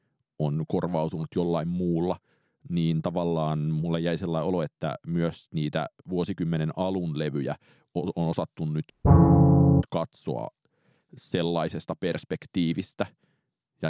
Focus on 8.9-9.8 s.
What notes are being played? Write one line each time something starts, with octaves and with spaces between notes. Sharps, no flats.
F2 C#3 E3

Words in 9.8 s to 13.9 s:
katsoa sellaisesta perspektiivistä ja